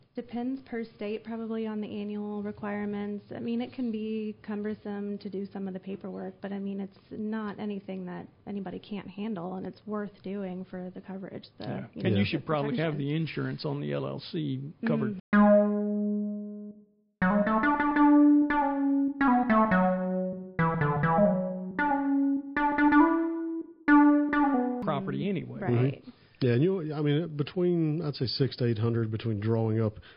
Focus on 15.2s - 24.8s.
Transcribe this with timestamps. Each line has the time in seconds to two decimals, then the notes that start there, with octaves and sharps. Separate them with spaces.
15.33 G#3
17.22 F#3
17.30 G#3
17.47 A3
17.63 D4
17.80 D4
17.96 D4
18.50 D4
18.62 C#4
19.21 C#4
19.28 B3
19.50 A3
19.71 F#3
20.59 E3
20.81 D3
21.03 E3
21.18 G#3
21.25 F#3
21.79 D4
21.91 C#4
22.56 D4
22.78 D4
22.92 D4
23.00 E4
23.88 D4
24.33 D4
24.43 C#4
24.54 B3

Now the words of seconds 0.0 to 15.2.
Depends per state, probably on the annual requirements. I mean, it can be cumbersome to do some of the paperwork, but I mean, it's not anything that anybody can't handle, and it's worth doing for the coverage. The, yeah. you know, and you should probably have the insurance on the LLC covered mm-hmm.